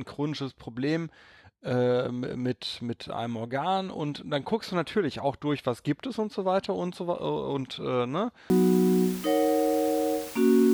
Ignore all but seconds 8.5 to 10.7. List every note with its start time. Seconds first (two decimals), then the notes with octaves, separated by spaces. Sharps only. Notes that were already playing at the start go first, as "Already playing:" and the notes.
Already playing: F#3 B3 D#4 F#4
9.24 D#4 A#4 C#5 F#5
10.35 A#3 C#4 F#4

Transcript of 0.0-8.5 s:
ein chronisches Problem äh, mit, mit einem Organ und dann guckst du natürlich auch durch, was gibt es und so weiter und so und äh, ne,